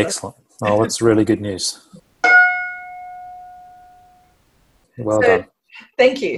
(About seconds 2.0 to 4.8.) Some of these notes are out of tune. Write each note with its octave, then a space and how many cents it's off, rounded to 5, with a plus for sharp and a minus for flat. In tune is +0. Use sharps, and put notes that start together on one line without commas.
F#5 -35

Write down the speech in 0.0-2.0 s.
Excellent. Oh, that's really good news.